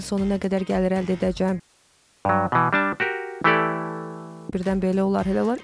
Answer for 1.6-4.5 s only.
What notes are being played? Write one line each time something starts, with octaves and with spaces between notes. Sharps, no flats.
G2 F#3
B2 E3
G3 D4 A5
F#4 G4 A#4
E3 A3 E4 G4 A4 D5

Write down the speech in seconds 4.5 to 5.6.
birdən belə olar, elə olar.